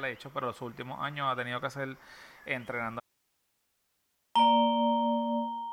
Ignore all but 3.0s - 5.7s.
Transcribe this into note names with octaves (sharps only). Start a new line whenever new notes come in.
A#3 D5 A#5 G7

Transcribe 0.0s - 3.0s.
ha hecho. Pero los últimos años ha tenido que hacer entrenando